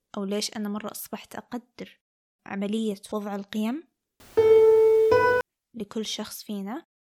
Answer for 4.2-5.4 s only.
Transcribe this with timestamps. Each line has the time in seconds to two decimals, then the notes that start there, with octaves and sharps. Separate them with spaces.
4.37 A4
5.11 B4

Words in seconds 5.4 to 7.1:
لكل شخص فينا